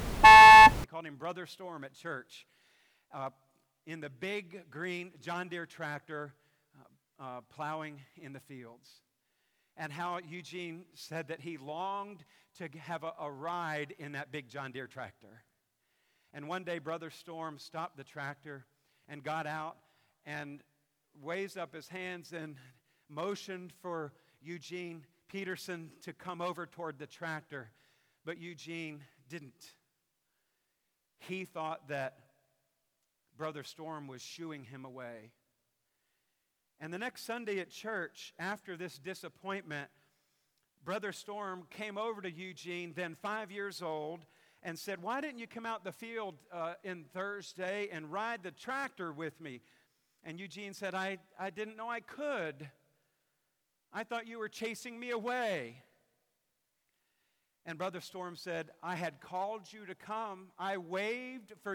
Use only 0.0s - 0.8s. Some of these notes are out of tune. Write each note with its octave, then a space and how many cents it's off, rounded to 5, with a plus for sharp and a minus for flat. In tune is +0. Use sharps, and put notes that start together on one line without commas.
A5 -15 C#6 -25